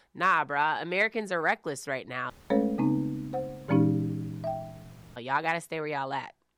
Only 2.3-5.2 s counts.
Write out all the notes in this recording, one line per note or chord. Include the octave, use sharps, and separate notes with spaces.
G#3 A3 C#4 A4 B4 C#5
C#3 B3 C4 D#4
C5 F#5
A#2 E3 G#3 C#4 D#4 G4
E5 G5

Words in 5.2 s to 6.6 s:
Y'all got to stay where y'all at.